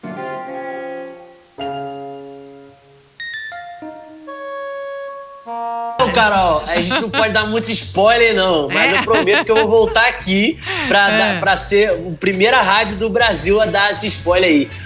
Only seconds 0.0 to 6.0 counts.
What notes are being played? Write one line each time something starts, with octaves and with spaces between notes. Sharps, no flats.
D3 F#3 A3 A#3 F4
C3 F4 G4
F3 C#4
C#3 F5 F7
A#6
A6
F5
D#4
C#5
A#3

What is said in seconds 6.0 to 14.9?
Então, Carol, a gente não pode dar muito spoiler não, mas é. eu prometo que eu vou voltar aqui pra, é. dar, pra ser a primeira rádio do Brasil a dar esse spoiler aí